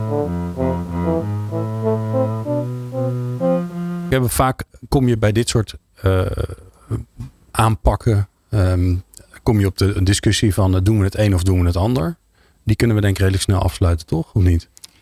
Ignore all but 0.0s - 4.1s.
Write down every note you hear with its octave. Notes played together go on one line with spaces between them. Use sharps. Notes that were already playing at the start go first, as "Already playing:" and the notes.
Already playing: A2
D3
F2
F2 C3
F2
E3
G#2
A2 E3
A3
C4
B2 D4
B2 C4
F3 C4
F3